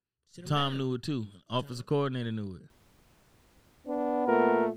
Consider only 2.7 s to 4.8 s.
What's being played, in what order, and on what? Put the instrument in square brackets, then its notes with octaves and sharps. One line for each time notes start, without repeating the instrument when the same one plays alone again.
[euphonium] B3 [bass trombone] D4
[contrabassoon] A#2 [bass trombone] A3 [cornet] A#4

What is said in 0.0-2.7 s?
Sit Tom down. knew it too. Offensive coordinator knew it.